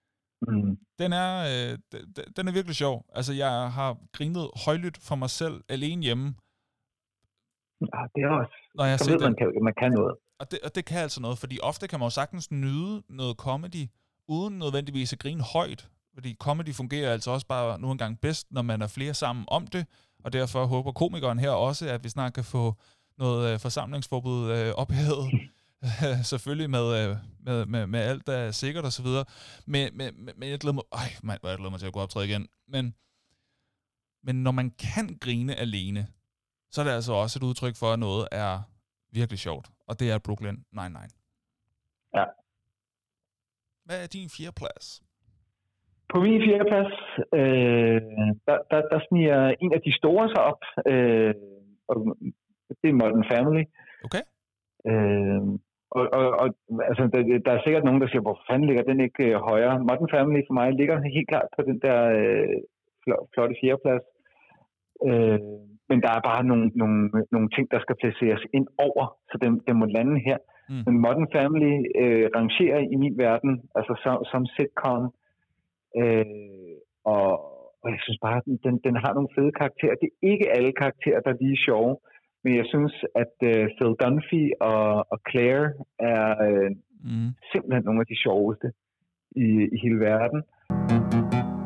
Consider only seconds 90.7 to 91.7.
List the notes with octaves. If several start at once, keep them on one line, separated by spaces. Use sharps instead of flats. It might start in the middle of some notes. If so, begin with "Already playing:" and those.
Already playing: E2 B2 G3
A#2
A#2
B2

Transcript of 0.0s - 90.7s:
Mm. Den er, øh, d- d- den er virkelig sjov. Altså, jeg har grinet højlydt for mig selv alene hjemme, Ja, det er også, når jeg så ved den. man, kan, man kan noget. Og det, og det kan altså noget, fordi ofte kan man jo sagtens nyde noget comedy, uden nødvendigvis at grine højt. Fordi comedy fungerer altså også bare nu engang bedst, når man er flere sammen om det, og derfor håber komikeren her også, at vi snart kan få noget øh, forsamlingsforbud øh, ophævet. Selvfølgelig med, øh, med, med, med alt, der er sikkert og så videre. Men, men, men- jeg glæder mig... Ej, man, jeg glæder mig til at gå optræde igen. Men, men når man kan grine alene, så er det altså også et udtryk for, at noget er virkelig sjovt. Og det er Brooklyn Nine-Nine. Ja. Hvad er din fjerde plads? På min fjerde plads, øh, der, der, der sniger en af de store sig op, øh, og det er Modern Family. Okay. Øh, og, og, og altså, der, der er sikkert nogen, der siger, hvor fanden ligger den ikke øh, højere? Modern Family for mig ligger helt klart på den der øh, flotte fjerdeplads. Øh, men der er bare nogle, nogle, nogle ting, der skal placeres ind over, så den, den må lande her. Mm. Men Modern Family øh, rangerer i min verden, altså som, som sitcom, øh, og, og jeg synes bare, at den, den har nogle fede karakterer. Det er ikke alle karakterer, der er lige sjove, men jeg synes, at øh, Phil Dunphy og, og Claire er øh, mm. simpelthen nogle af de sjoveste i, i hele verden.